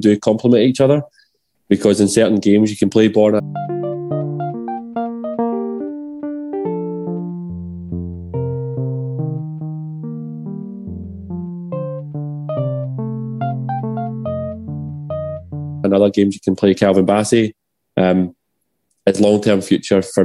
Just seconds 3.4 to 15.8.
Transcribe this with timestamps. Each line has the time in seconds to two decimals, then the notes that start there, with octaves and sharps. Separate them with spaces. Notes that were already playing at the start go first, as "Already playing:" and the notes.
Already playing: D3 G3
3.55 F5
3.69 F4
3.83 D5
4.11 D3 D#5
4.40 F5
4.54 A#3
4.68 G5
4.96 A#3 F5
5.24 D#5
5.39 A#3
5.52 G4
5.80 D4
6.23 D4
6.53 G4
6.65 F3 A4
7.07 F3
7.50 F2
7.92 F2
8.34 C3 A#4
8.77 C3
9.19 D#3
9.61 D#3
10.03 A#3
10.46 G3
10.87 F2
11.30 F3
11.72 D3 C5
12.15 D3
12.49 D#5
12.57 C3 D5
12.98 A3
13.41 C3 F5
13.69 G5
13.84 A3
13.97 F5
14.26 F2 D#5
14.68 D3
15.10 F2 D#5
15.52 D3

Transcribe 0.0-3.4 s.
do complement each other because in certain games you can play Borna,